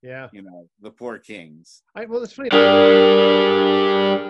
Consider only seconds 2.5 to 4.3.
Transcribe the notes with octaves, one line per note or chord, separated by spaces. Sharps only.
G3 D4 G#4 A#4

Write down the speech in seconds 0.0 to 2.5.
Yeah. You know, the poor Kings. I, well, it's funny.